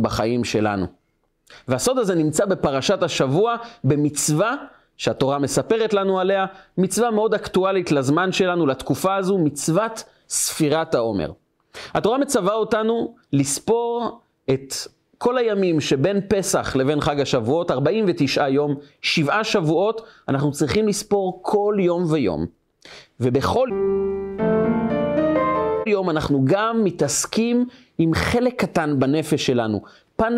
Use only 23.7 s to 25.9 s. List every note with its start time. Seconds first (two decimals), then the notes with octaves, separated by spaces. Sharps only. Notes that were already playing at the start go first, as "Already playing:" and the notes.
Already playing: D2 D3 G3 G4
24.38 F2 D3 F3 A3 A4
24.64 A#3 A#4
24.90 D4 D5
25.17 D#4 D#5
25.36 C5 C6
25.55 A4 A5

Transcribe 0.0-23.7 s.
בחיים שלנו. והסוד הזה נמצא בפרשת השבוע במצווה שהתורה מספרת לנו עליה, מצווה מאוד אקטואלית לזמן שלנו, לתקופה הזו, מצוות ספירת העומר. התורה מצווה אותנו לספור את כל הימים שבין פסח לבין חג השבועות, 49 יום, שבעה שבועות, אנחנו צריכים לספור כל יום ויום. ובכל